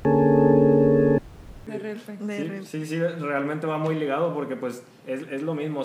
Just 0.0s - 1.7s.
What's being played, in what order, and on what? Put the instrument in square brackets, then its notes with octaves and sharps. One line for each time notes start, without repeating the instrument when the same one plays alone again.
[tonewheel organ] D3 A#3 C#4 G#4 A4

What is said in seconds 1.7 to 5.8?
De repe. De sí, sí, sí, realmente va muy ligado porque pues es, es lo mismo, o